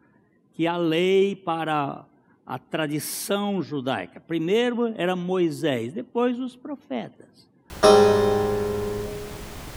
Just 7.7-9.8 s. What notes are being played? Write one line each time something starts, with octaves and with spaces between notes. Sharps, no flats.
G#2 G3 C4 D#6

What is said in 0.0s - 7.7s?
que a lei para a tradição judaica. Primeiro era Moisés, depois os profetas.